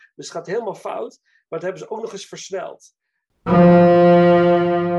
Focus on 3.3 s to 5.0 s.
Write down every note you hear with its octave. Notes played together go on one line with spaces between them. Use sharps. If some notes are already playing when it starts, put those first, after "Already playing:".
F3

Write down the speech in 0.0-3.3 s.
Dus het gaat helemaal fout. Maar dat hebben ze ook nog eens versneld.